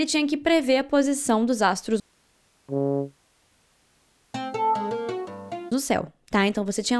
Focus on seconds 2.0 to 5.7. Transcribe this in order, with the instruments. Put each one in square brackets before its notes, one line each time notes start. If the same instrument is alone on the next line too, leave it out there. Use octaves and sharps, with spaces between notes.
[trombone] C#3
[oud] C4
A4
G#3
A#3
F#4
G2
F4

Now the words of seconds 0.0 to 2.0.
tinha que prever a posição dos astros